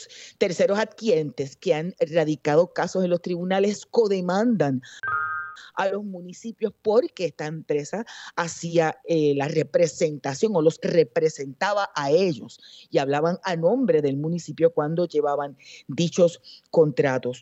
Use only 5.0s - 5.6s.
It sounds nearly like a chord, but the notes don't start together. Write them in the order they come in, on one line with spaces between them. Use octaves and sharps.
G6 D#6 F6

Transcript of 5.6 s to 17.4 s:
a los municipios porque esta empresa hacía eh, la representación o los representaba a ellos y hablaban a nombre del municipio cuando llevaban dichos contratos.